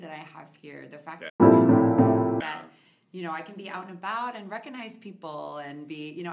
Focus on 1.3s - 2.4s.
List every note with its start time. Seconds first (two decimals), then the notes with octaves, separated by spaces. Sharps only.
1.40 A#2 F3 G3 A#3 C4 E4 A4
1.69 A2 C3
1.98 A2 C3